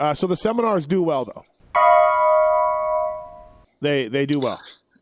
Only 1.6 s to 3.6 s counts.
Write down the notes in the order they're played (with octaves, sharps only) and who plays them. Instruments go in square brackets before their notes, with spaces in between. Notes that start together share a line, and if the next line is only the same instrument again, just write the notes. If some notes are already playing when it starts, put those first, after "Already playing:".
[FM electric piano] D#5 F5 B5 C#6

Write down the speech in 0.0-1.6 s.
Uh, so the seminars do well though.